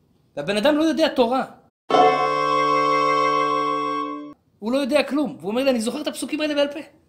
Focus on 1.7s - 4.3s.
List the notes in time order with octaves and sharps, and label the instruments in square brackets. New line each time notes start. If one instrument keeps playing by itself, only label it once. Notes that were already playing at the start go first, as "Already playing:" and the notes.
[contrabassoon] D3 [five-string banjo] A4 F#5 [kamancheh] C5 [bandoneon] C#6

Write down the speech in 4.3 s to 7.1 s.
הוא לא יודע כלום. והוא אומר לי, אני זוכר את הפסוקים האלה בעל פה,